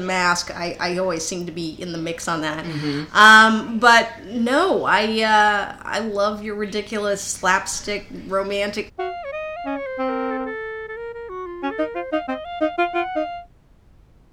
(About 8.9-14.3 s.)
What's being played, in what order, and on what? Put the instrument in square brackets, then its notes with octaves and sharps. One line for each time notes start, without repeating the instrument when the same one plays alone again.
[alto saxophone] F#4 [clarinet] F5
[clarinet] C#5
D#5
F5
[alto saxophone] C#4 [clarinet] D#5
[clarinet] C#5
C5
[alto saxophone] C4
[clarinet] A#4
A4
A#4
A4
A4
A#4
A#4
F#4
F4
[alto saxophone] C#4 [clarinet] F#4
[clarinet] A4
[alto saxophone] D#4 [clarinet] A#4
[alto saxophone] F4 [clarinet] C5
[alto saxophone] D#4 [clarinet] F5
[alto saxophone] C4 [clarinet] D#5
[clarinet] F5
[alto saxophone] D#4 [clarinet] F5
[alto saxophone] F4 [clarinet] F5
[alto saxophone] F4 [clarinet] F#5
[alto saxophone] D#4 [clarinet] F5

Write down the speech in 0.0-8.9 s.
a mask, I, I always seem to be in the mix on that. Mm-hmm. Um, but no, I uh, I love your ridiculous slapstick romantic